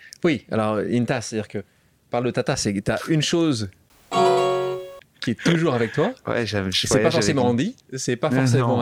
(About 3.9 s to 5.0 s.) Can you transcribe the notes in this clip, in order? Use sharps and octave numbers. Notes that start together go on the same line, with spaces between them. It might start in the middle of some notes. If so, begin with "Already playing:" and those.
F#2 C#3 F#3 C#5
B4
C#5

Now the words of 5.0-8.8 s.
qui est toujours avec toi. Ouais, je C'est pas forcément Andy, c'est pas forcément.